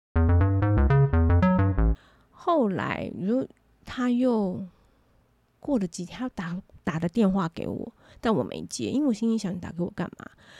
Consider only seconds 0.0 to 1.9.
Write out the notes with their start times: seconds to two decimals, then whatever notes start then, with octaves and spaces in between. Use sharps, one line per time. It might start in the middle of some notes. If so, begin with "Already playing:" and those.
0.16 E2
0.29 F2
0.41 G2
0.62 G#2
0.77 C#2
0.90 C#3
1.13 E2
1.29 F2
1.42 F#3
1.59 G2
1.78 A1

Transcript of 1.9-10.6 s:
后来，如他又过了几天，他打打的电话给我，但我没接，因为我心里想，你打给我干嘛？